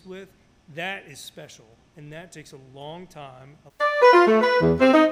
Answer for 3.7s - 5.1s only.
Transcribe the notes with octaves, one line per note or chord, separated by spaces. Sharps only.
D5
B4
F4
A3
B4
E2
C4
D#4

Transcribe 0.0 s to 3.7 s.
with, that is special. And that takes a long time, a